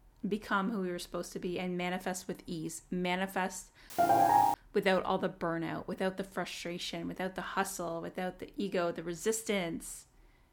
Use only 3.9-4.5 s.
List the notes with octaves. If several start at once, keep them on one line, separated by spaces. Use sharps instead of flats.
F5
G5
G#5
A#5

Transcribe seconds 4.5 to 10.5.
without all the burnout, without the frustration, without the hustle, without the ego, the resistance,